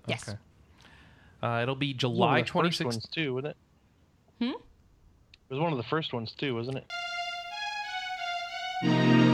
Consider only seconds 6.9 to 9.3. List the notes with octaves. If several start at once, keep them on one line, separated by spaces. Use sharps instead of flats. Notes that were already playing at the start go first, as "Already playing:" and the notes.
Already playing: F5
G#5
F#5
F5
F#5
C3 F3 A#3 D#4 A#5